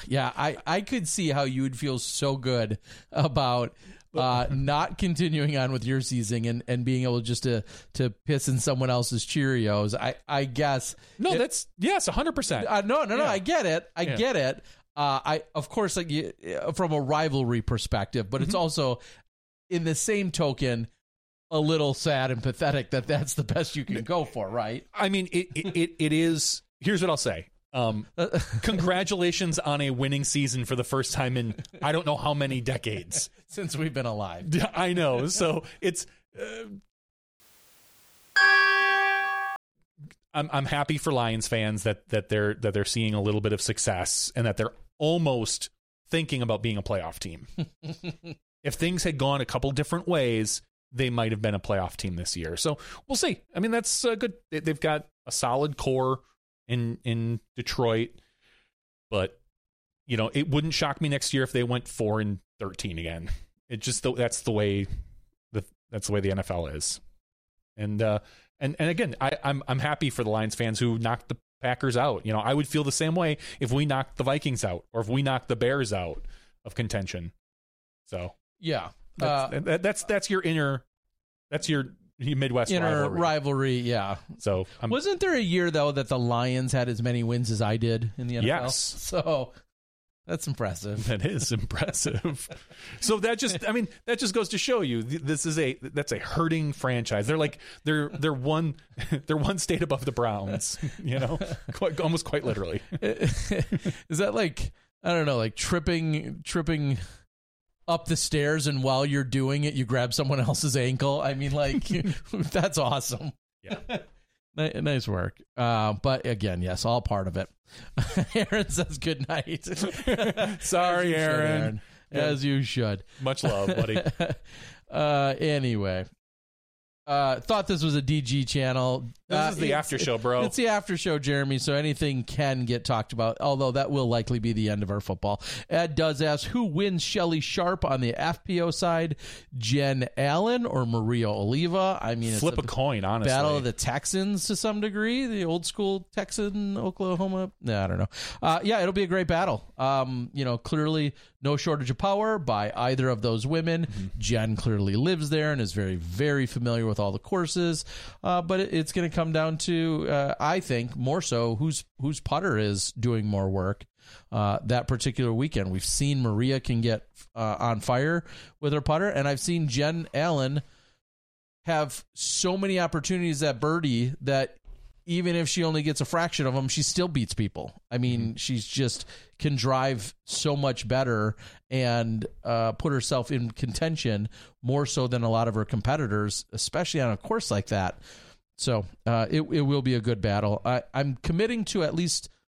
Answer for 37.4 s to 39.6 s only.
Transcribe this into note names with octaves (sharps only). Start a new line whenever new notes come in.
G4 C#6 G6 G#6